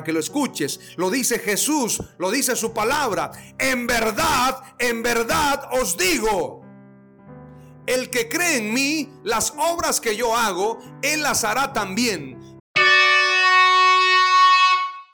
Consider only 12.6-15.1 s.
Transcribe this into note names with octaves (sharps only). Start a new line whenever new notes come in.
F#4 D5
C#6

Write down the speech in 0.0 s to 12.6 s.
que lo escuches. Lo dice Jesús, lo dice su palabra. En verdad, en verdad os digo. El que cree en mí, las obras que yo hago, él las hará también,